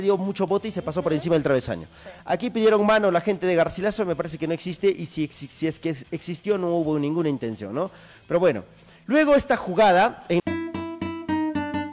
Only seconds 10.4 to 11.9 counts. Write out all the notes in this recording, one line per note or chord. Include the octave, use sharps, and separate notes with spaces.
E4
E4
E4
D#4
D4
D4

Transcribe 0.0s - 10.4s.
dio mucho bote y se pasó por encima del travesaño. Aquí pidieron mano la gente de Garcilaso, me parece que no existe, y si, es que existió no hubo ninguna intención, ¿no? Pero bueno, luego esta jugada en